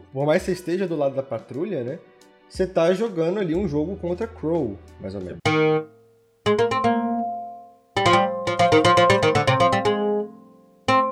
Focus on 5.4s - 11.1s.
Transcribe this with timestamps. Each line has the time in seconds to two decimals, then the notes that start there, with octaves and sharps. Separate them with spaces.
5.45 D#3
6.46 G#3
6.59 A#3
6.71 C4
6.84 A#3
7.97 G3
8.06 F3
8.13 G3
8.47 F3
8.59 F3
8.72 D#3
8.85 F3
8.97 F3
9.10 G3
9.23 D#3
9.35 D3
9.47 C3
9.60 F3
9.73 G3
9.85 G#3
10.88 C4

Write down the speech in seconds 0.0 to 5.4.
Por mais que você esteja do lado da patrulha, né? Você tá jogando ali um jogo contra Crow, mais ou Que, menos.